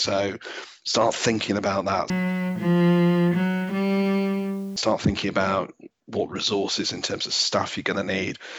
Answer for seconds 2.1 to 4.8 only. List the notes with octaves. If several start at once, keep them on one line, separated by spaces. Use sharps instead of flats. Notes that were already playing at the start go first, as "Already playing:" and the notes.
Already playing: F#3
F3
F#3
G3